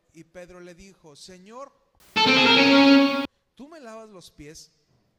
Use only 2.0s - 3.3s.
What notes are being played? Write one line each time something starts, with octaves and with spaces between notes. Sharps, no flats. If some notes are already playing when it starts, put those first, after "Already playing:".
A4
C4
G#4
A#4
C#4